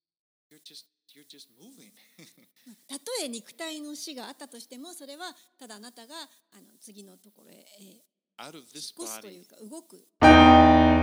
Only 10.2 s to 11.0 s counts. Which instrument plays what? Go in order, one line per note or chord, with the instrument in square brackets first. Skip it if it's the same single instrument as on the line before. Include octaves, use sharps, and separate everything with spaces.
[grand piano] E2 D#4 G5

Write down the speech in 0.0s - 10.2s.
たとえ肉体の死があったとしてもそれはただあなたがあの次のところへ、引っ越すとい.うか動く